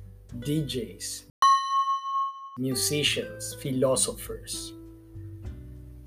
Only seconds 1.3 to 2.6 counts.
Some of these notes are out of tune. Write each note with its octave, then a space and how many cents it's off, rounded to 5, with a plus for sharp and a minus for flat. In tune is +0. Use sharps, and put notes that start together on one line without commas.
C#6 -30